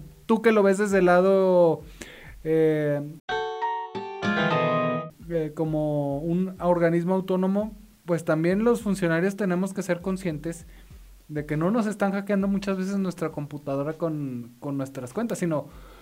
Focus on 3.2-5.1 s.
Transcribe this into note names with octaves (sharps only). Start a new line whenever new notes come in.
F#4 A4 G6
A#5
G4 A5
F3 G#3 F4 D5 D6
D#3 E3 D#4 G5
B2 D3 G#4 C5 D#5 A5